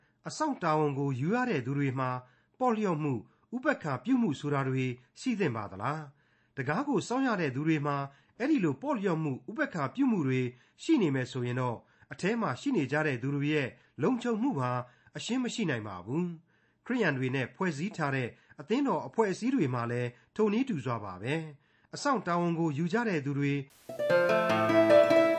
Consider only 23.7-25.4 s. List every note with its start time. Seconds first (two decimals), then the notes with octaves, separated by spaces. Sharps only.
23.89 E5
23.99 D5
24.09 F3 C5
24.29 A3
24.49 A2
24.69 E4
24.90 A3 D5
25.03 E5
25.10 E4
25.16 E5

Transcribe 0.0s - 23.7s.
အဆောင်တာဝန်ကိုယူရတဲ့သူတွေမှာပေါ့လျော့မှုဥပက္ခပြုမှုဆိုတာတွေရှိသင့်ပါသလားတကားကိုစောင့်ရတဲ့သူတွေမှာအဲ့ဒီလိုပေါ့လျော့မှုဥပက္ခပြုမှုတွေရှိနေမယ်ဆိုရင်တော့အထဲမှာရှိနေကြတဲ့သူတွေရဲ့လုံခြုံမှုဟာအရှင်းမရှိနိုင်ပါဘူးခရိယန်တွေနဲ့ဖွဲ့စည်းထားတဲ့အသင်းတော်အဖွဲ့အစည်းတွေမှာလည်းထုံနည်းတူစွာပါပဲအဆောင်တာဝန်ကိုယူကြတဲ့သူတွေ